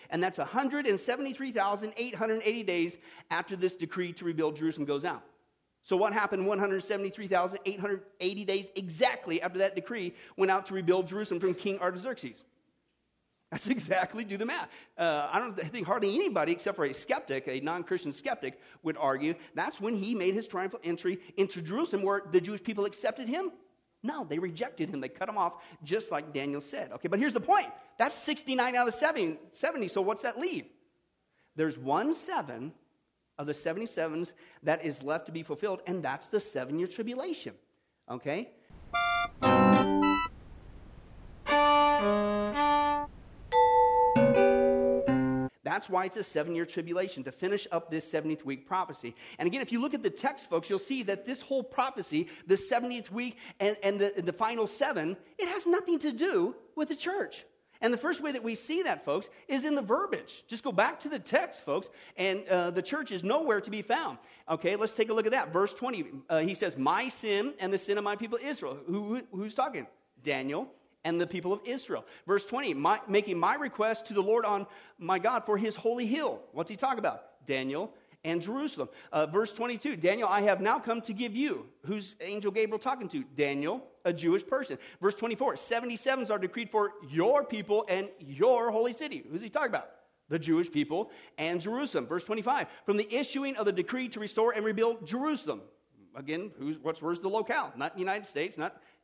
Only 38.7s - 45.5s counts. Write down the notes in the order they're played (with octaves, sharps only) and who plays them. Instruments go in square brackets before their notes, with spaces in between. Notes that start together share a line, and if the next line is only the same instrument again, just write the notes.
[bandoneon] F5 D6
[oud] G2 D#4 [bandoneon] B2 C4 E6
[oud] D4 G4
[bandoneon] B5 E6
[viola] D4 D5
G#3
D4
[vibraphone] B4 A5
[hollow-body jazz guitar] C#2 A#2 B3 [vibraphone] C#5
[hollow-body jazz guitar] B3 G4 B4
C3 C4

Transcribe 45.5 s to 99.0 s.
That's why it's a seven year tribulation to finish up this 70th week prophecy. And again, if you look at the text, folks, you'll see that this whole prophecy, the 70th week and, and the, the final seven, it has nothing to do with the church. And the first way that we see that, folks, is in the verbiage. Just go back to the text, folks, and uh, the church is nowhere to be found. Okay, let's take a look at that. Verse 20, uh, he says, My sin and the sin of my people Israel. Who, who's talking? Daniel and the people of Israel. Verse 20, my, making my request to the Lord on my God for his holy hill. What's he talking about? Daniel and Jerusalem. Uh, verse 22, Daniel, I have now come to give you. Who's angel Gabriel talking to? Daniel, a Jewish person. Verse 24, 77s are decreed for your people and your holy city. Who's he talking about? The Jewish people and Jerusalem. Verse 25, from the issuing of the decree to restore and rebuild Jerusalem. Again, who's, what's, where's the locale? Not the United States, not